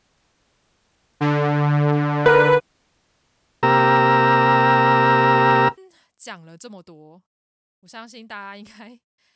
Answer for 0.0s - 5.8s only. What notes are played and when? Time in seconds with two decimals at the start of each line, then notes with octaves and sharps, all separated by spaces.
1.21 D3
2.26 A#4 B4
3.63 C3 A#3 G4 A#4 A#5 E6